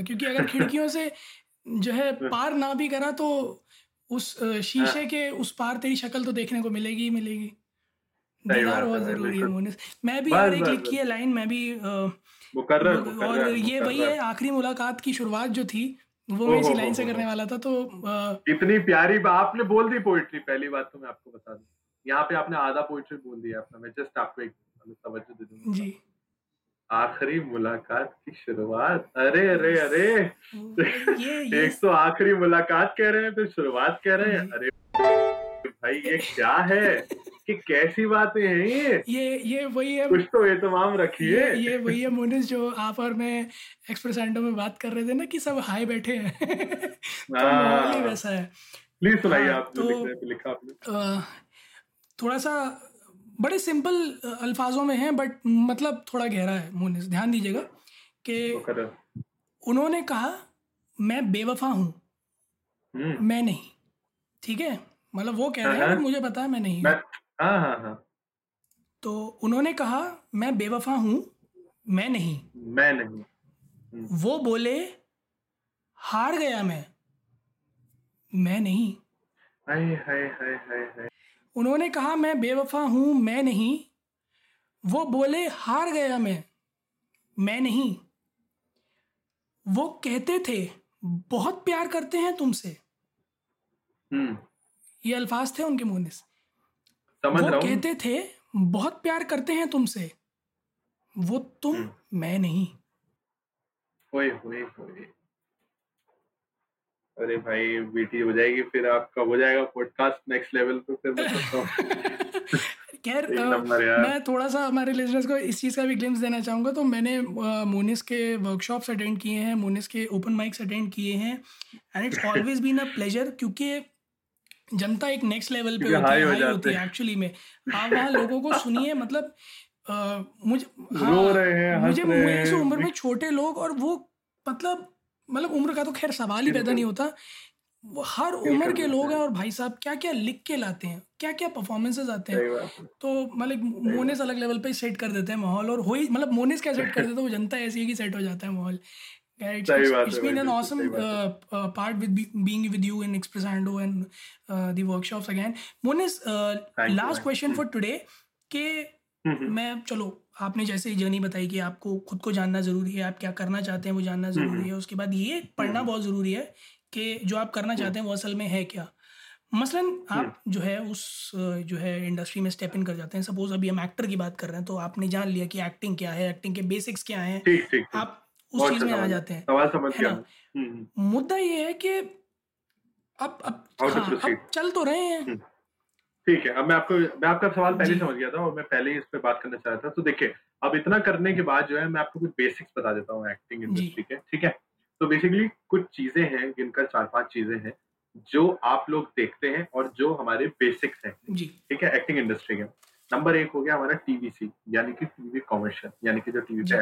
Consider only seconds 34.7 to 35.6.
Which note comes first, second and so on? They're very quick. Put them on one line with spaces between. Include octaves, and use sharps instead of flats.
A5 G4 E5 A4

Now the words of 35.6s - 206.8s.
भाई ये क्या है? कि कैसी बातें हैं ये? ये ये वही है। कुछ तो एहतमाम रखिए। ये, ये वही है मोनिस जो आप और मैं एक्सप्रेसेंडो में बात कर रहे थे ना कि सब हाई बैठे हैं। तो हाँ। वैसा है। प्लीज़ सुनाइए हाँ, आप तो, लिखा आपने। थोड़ा सा बड़े सिंपल अल्फाजों में है बट मतलब थोड़ा गहरा है मोनिस ध्यान दीजिएगा कि उन्होंने कहा मैं बेवफा हूँ हम्म। मैं नहीं। ठीक है? मतलब वो कह रहे हैं हाँ, मुझे पता है मैं नहीं हाँ हाँ हाँ। तो उन्होंने कहा मैं बेवफा हूँ मैं नहीं। मैं नहीं। हम्म। वो बोले हार गया मैं मैं नहीं। हाय हाय हाय हाय हाय। उन्होंने कहा मैं बेवफा हूँ मैं नहीं। वो बोले हार गया मैं मैं नहीं। वो कहते थे बहुत प्यार करते हैं तुमसे। हम्म। ये अल्फाज थे उनके मुँह से। वो कहते थे बहुत प्यार करते हैं तुमसे वो तुम हम्म। मैं नहीं। होए होए होए। अरे भाई बीटी हो जाएगी फिर आपका हो जाएगा पॉडकास्ट नेक्स्ट लेवल पे फिर मैं खैर मैं थोड़ा सा हमारे लिजनर्स को इस चीज़ का भी ग्लिम्स देना चाहूँगा। तो मैंने मोनिस के वर्कशॉप्स अटेंड किए हैं मोनिस के ओपन माइक्स अटेंड किए हैं and it's always been a pleasure क्योंकि जनता एक नेक्स्ट लेवल पे होती है हाई होती है एक्चुअली में। आप वहाँ लोगों को सुनिए मतलब मुझे हाँ, मुझे मुझे उम्र में छोटे लोग और वो मतलब मतलब उम्र का तो खैर सवाल ही पैदा नहीं होता। वो हर उम्र के लोग हैं और भाई साहब क्या क्या लिख के लाते हैं क्या क्या परफॉर्मेंसेज आते हैं। तो मतलब मोनिस अलग लेवल पे सेट कर देते हैं माहौल और हो ही मतलब मोनिस क्या सेट कर देते हैं वो जनता ऐसी है कि सेट हो जाता है माहौल। It's been an awesome uh, uh, part with be, being with you in Expressando and uh, the workshops again. Monis, uh, last question for today कि मैं चलो आपने जैसे ही जर्नी बताई कि आपको खुद को जानना ज़रूरी है आप क्या करना चाहते हैं वो जानना ज़रूरी है। उसके बाद ये पढ़ना बहुत ज़रूरी है कि जो आप करना चाहते हैं वो असल में है क्या। मसलन आप जो है उस जो है इंडस्ट्री में स्टेप इन कर जाते हैं। सपोज़ अभी हम एक्टर की बात कर रहे हैं तो आपने जान लिया कि एक्टिंग क्या है एक्टिंग के बेसिक्स क्या हैं। आप उस चीज़ में आ जाते हैं है ना? हम्म, हम्म। मुद्दा ये है कि अब अब हाँ, अब चल तो रहे हैं। हम्म। ठीक है अब मैं आपको मैं आपका सवाल पहले समझ गया था और मैं पहले ही इस पर बात करना चाह रहा था। तो देखिए अब इतना करने के बाद जो है मैं आपको कुछ बेसिक्स बता देता हूँ एक्टिंग इंडस्ट्री के ठीक है? तो बेसिकली कुछ चीज़ें हैं जिनका चार पाँच चीज़ें हैं जो आप लोग देखते हैं और जो हमारे बेसिक्स हैं। ठीक है एक्टिंग इंडस्ट्री के। नंबर एक हो गया हमारा टीवीसी यानी कि टीवी कॉमर्शियल यानी कि जो टीवी पे